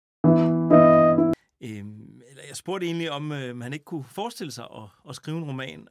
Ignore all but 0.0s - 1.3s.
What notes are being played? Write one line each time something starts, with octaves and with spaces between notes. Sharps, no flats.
E3 B3 E4
E3 B3 E4 D#5
E4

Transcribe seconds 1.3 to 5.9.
Øhm, eller jeg spurgte egentlig, om øh, han ikke kunne forestille sig at, at skrive en roman.